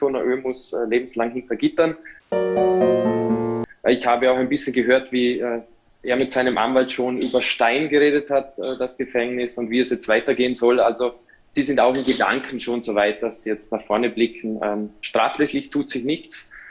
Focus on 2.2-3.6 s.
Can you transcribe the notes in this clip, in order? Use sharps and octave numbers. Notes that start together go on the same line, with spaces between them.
F#3 A#4 D5
F#3 D5 F#5
A#2 C5 D#5
A#2 A4
A#2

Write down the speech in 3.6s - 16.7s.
Ich habe auch ein bisschen gehört, wie äh, er mit seinem Anwalt schon über Stein geredet hat, äh, das Gefängnis, und wie es jetzt weitergehen soll. Also sie sind auch in Gedanken schon so weit, dass sie jetzt nach vorne blicken. Ähm, strafrechtlich tut sich nichts.